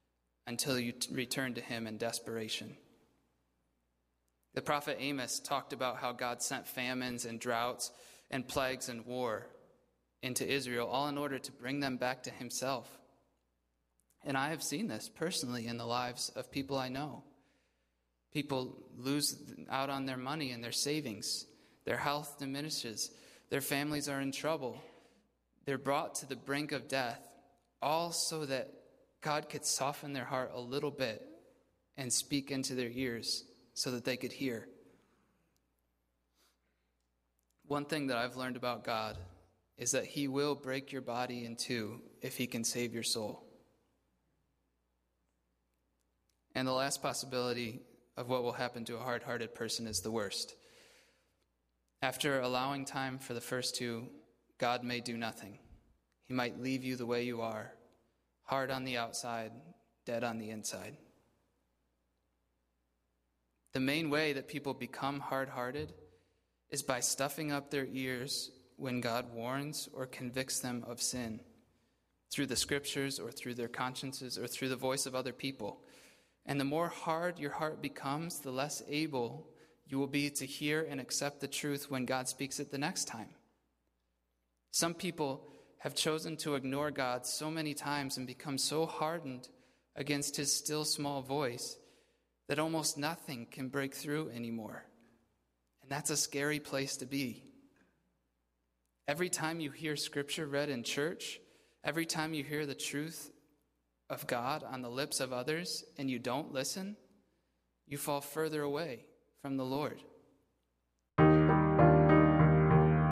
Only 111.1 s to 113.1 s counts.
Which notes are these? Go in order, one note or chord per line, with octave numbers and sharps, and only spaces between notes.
D#2 D#4 G4
G3 D#4 G4
D#2 D4 F4
G3 D#4 G4
D#2
D#2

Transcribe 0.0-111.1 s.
until you t- return to Him in desperation. The prophet Amos talked about how God sent famines and droughts and plagues and war into Israel, all in order to bring them back to Himself. And I have seen this personally in the lives of people I know. People lose out on their money and their savings, their health diminishes, their families are in trouble, they're brought to the brink of death, all so that God could soften their heart a little bit and speak into their ears so that they could hear. One thing that I've learned about God is that He will break your body in two if He can save your soul. And the last possibility of what will happen to a hard hearted person is the worst. After allowing time for the first two, God may do nothing. He might leave you the way you are, hard on the outside, dead on the inside. The main way that people become hard hearted is by stuffing up their ears when God warns or convicts them of sin through the scriptures or through their consciences or through the voice of other people. And the more hard your heart becomes, the less able you will be to hear and accept the truth when God speaks it the next time. Some people have chosen to ignore God so many times and become so hardened against his still small voice that almost nothing can break through anymore. And that's a scary place to be. Every time you hear scripture read in church, every time you hear the truth of God on the lips of others and you don't listen, you fall further away from the Lord.